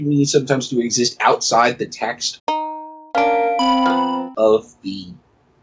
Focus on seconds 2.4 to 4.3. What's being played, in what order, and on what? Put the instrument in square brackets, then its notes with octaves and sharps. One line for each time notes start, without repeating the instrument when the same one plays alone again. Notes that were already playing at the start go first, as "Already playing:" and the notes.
[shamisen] D#4
[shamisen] C#4 D4 [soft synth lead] A#4 [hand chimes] F5 D7
[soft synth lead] C4 [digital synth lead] B5
[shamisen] F3 B3 [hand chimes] A#5